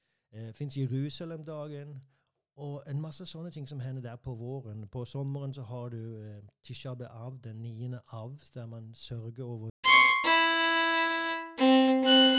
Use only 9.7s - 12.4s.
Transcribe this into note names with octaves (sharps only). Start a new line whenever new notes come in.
C6 C#6
E4
C4
C4 F#6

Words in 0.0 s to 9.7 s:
Det fins Jerusalem-dagen. Og en masse sånne ting som hender der på våren. På sommeren så har du eh, Tisha B'Av, den niende av, der man sørger over